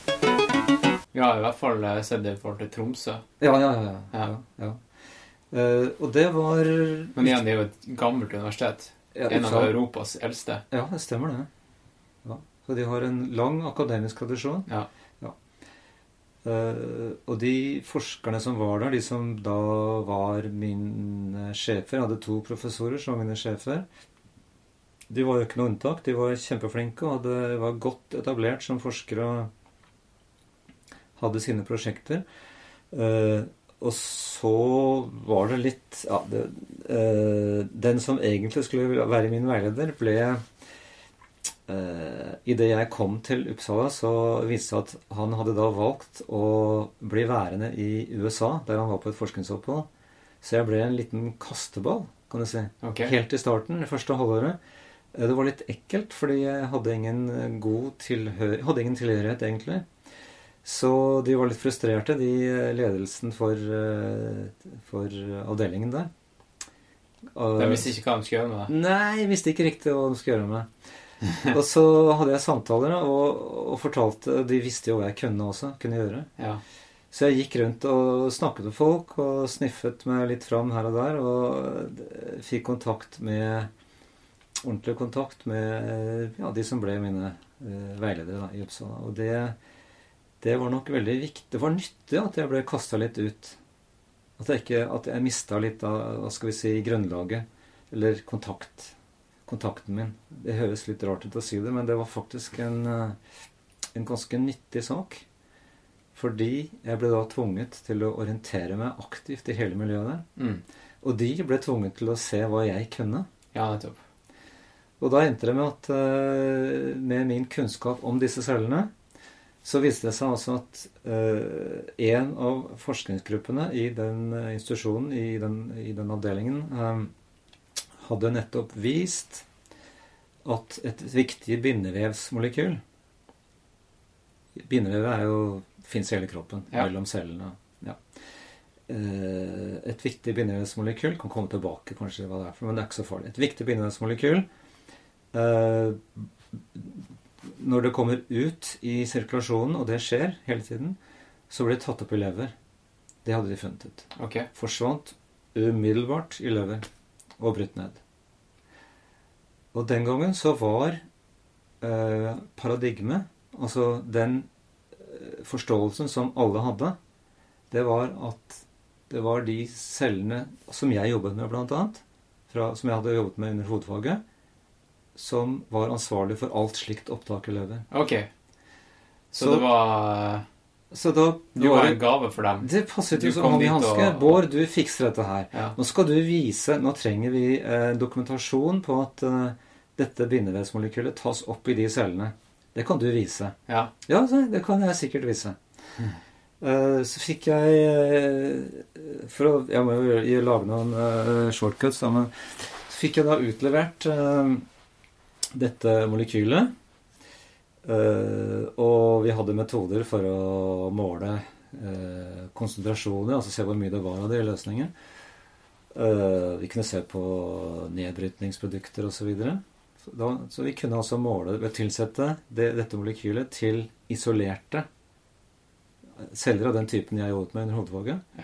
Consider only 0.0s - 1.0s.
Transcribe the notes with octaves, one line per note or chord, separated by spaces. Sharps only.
C#5
F#3 B3 A4
G#4
B3
A2 C#4
C#4
F#3 B3 C#4